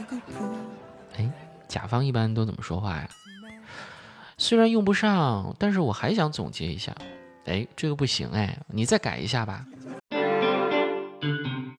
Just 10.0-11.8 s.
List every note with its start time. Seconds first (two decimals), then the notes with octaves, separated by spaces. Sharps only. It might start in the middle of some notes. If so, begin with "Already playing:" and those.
10.12 D3 G3 D4 F4
10.42 C4
10.71 D4
11.23 D3
11.45 C3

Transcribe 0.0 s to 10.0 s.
甲方一般都怎么说话呀？虽然用不上，但是我还想总结一下。哎，这个不行哎，你再改一下吧。